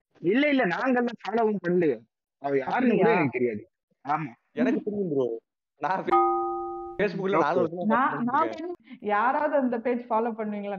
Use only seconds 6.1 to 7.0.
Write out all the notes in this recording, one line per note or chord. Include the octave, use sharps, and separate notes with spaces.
F4 G5 D#6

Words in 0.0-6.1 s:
இல்ல இல்ல நாங்கெல்லாம் ஃபாலோவும் பண்ணலையே அவ யாருன்னு கூட? எனக்கு தெரியாது. ஆமா. எனக்கு தெரியும் ப்ரோ